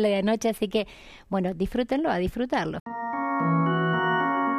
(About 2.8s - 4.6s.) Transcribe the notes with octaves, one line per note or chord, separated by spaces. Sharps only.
A#3
C#4
E3
F#4
A#3
C#4